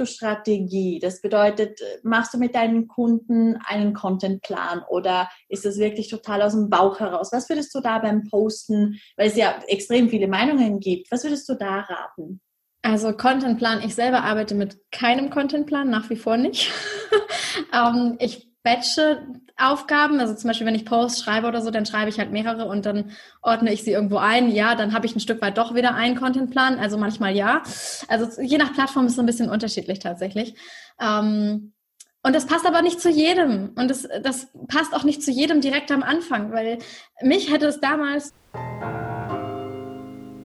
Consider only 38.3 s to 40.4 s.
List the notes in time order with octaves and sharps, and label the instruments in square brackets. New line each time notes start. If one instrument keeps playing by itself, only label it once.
[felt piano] E1 A5 [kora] G#3
[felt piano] E1 D#2 A2 [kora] F4
[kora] G#2 C3 [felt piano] F5 C6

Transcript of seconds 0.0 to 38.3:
Strategie? Das bedeutet, machst du mit deinen Kunden einen Contentplan oder ist das wirklich total aus dem Bauch heraus? Was würdest du da beim Posten, weil es ja extrem viele Meinungen gibt, was würdest du da raten? Also Contentplan, ich selber arbeite mit keinem Contentplan, nach wie vor nicht. ähm, ich batche Aufgaben, also zum Beispiel, wenn ich Posts schreibe oder so, dann schreibe ich halt mehrere und dann ordne ich sie irgendwo ein. Ja, dann habe ich ein Stück weit doch wieder einen Contentplan, also manchmal ja. Also je nach Plattform ist es ein bisschen unterschiedlich tatsächlich. Ähm, und das passt aber nicht zu jedem. Und das, das passt auch nicht zu jedem direkt am Anfang, weil mich hätte es damals